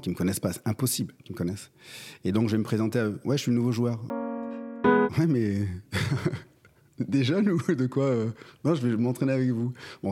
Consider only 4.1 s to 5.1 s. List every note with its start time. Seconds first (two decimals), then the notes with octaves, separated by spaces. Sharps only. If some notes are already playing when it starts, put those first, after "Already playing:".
Already playing: A#3 C#4
4.84 G#3 B3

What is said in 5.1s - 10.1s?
Ouais, mais des jeunes ou de quoi euh Non, je vais m'entraîner avec vous. Bon,